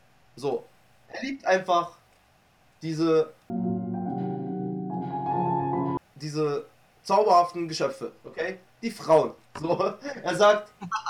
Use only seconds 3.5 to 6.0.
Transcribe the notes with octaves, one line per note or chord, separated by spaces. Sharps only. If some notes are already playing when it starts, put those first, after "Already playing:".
Already playing: A#2 F#3 F5
A#2 F#3
G5
C3 D#3 F#3 F#5
C3 D#3 F#3
C#3 F3 G#5
G#5
G#5
C#3 F3 A5
A5
A5
C#3 F3 B5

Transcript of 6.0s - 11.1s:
diese zauberhaften Geschöpfe, okay? Die Frauen. So. Er sagt,